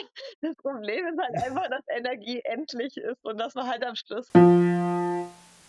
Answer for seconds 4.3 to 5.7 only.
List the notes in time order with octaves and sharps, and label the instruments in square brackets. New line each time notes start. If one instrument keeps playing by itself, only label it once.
[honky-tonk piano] F3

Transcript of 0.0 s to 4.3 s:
das Problem ist halt einfach, dass Energie endlich ist und dass man halt am Schluss